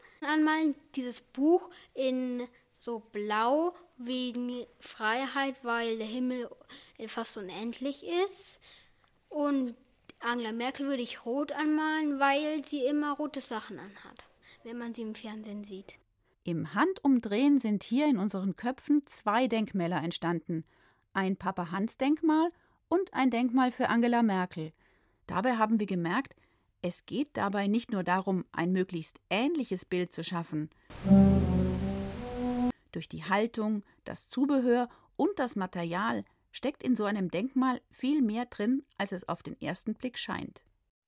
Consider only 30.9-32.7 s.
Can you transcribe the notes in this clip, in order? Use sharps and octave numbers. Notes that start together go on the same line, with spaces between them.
E2 C3 G3
F#3
G3
B3